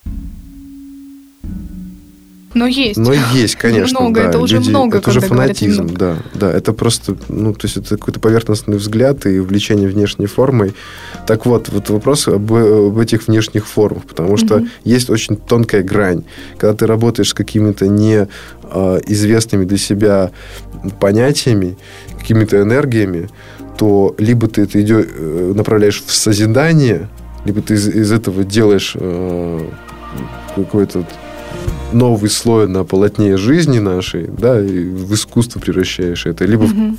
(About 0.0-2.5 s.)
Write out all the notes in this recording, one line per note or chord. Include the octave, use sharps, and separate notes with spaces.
C#4
F#3 D4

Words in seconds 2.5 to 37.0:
Но есть. Но есть, конечно. Много, да. это уже Люди- много, Это уже фанатизм, да. Да, это просто, ну, то есть это какой-то поверхностный взгляд и увлечение внешней формой. Так вот, вот вопрос об, об этих внешних формах, потому что Мгм. есть очень тонкая грань. Когда ты работаешь с какими-то не а, известными для себя понятиями, какими-то энергиями, то либо ты это идё- э, направляешь в созидание, либо ты из, из этого делаешь э, какой-то новый слой на полотне жизни нашей, да, и в искусство превращаешь это, либо в- Мгм.